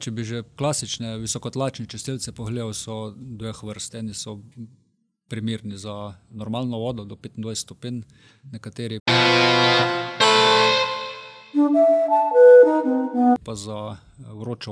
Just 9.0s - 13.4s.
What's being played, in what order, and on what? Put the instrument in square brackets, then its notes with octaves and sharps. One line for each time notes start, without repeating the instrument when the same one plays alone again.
[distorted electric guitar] B2 B3 [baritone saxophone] F3
[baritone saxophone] A3 [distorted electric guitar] C5 B5
[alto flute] D4
E5
A5
B4
D#4
C4
B3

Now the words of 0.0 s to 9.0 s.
če bi že klasične visokotlačne čistilce pogledal, so dveh vrst. Eni so primerni za normalno vodo do petindvajset stopinj, nekateri